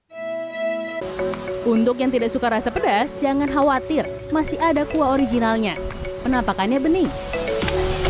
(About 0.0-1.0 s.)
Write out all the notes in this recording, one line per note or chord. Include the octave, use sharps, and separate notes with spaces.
B2 A3 E4 E5
E5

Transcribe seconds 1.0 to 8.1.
Untuk yang tidak suka rasa pedas, jangan khawatir, masih ada kuah originalnya. Penampakannya bening.